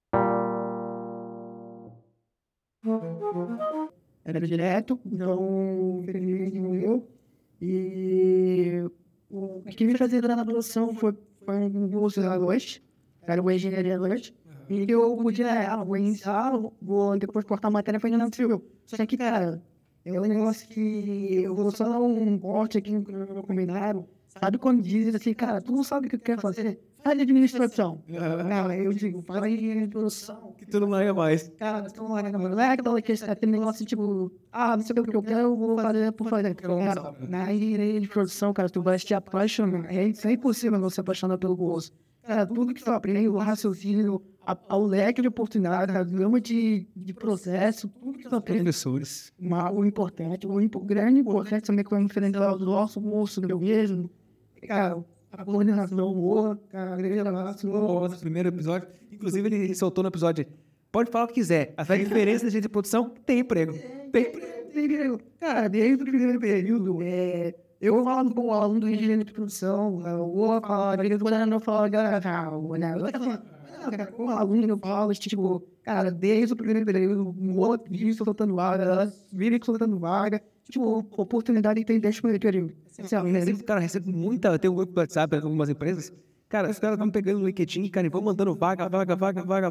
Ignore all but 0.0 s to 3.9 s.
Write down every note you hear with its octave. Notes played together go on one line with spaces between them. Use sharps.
A#2 G3
A3
E3
G#4
F3
A#3
D#5
D#4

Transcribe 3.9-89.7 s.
era, direto, então feliz eu. E o que me fazia na produção foi, foi um curso à noite, era uma engenharia à noite. E eu podia, ah, vou iniciar, vou depois cortar a matéria para engenharia civil. Só que, cara, é um negócio que eu vou só dar um corte aqui no meu comentário. Sabe quando dizem assim, cara, tu não sabe o que tu quer fazer? Faz administração. Cara, eu digo, faz administração. Que tu não larga mais. Cara, tu não larga mais. Não é aquela questão, aquele negócio tipo, ah, não sei o que eu quero, eu vou fazer por fazer. Cara, na engenharia de produção, cara, tu vai te apaixonar. É, é impossível não se apaixonar pelo gosto. Cara, tudo que tu aprende, o raciocínio, ao leque de oportunidades, a gama de, de processo, tudo que tu aprende. Professores. o importante, o impo, grande importante também que vai enfrentar o nosso curso do mesmo, cara, a coordenação boa, cara, a gravação boa. Nosso primeiro episódio, inclusive ele soltou no episódio, pode falar o que quiser, a diferença da gente de produção tem emprego. Tem emprego. Tem emprego. Cara, desde o primeiro período, é eu falo com o aluno do engenheiro de produção, eu vou falar, quando eu falo, né? Com o aluno eu falo, tipo, cara, desde o primeiro período, um outro vídeo soltando vaga, elas vivem soltando vaga, tipo, oportunidade tem desde o primeiro período. Assim, cara, recebe muita, tem um grupo do WhatsApp algumas empresas, Cara, os caras estão pegando o LinkedIn, cara, e vão mandando vaga, vaga, vaga, vaga,